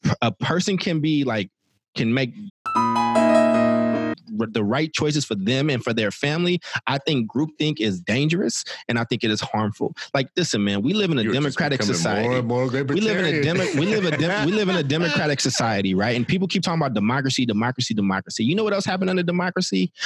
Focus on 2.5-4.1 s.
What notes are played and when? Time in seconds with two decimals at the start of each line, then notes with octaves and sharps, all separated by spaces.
2.66 E6
2.75 A#2 B5 D#6
2.96 G#5 B5
3.15 A#3 D#4 E5 G#5
3.29 D#5
3.35 E5
3.54 A#2 D#5
3.93 A#3 D#4